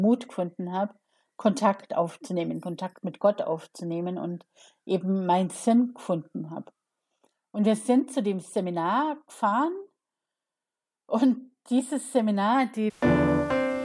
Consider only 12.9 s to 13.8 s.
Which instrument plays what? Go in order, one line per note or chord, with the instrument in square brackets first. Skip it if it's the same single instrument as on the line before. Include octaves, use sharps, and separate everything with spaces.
[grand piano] E2 D3 F3 B3 [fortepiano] D4
[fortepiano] C4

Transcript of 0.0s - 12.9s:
Mut gefunden habe, Kontakt aufzunehmen, Kontakt mit Gott aufzunehmen und eben meinen Sinn gefunden habe. Und wir sind zu dem Seminar gefahren und dieses Seminar, die